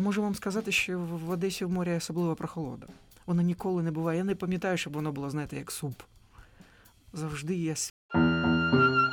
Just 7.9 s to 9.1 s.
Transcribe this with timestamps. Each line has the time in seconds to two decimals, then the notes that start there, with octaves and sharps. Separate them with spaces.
8.14 E2 F6
8.44 E2
8.72 C3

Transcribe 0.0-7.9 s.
можу вам сказати, що в Одесі в морі особлива прохолода. Воно ніколи не буває. Я не пам'ятаю, щоб воно було, знаєте, як суп. Завжди є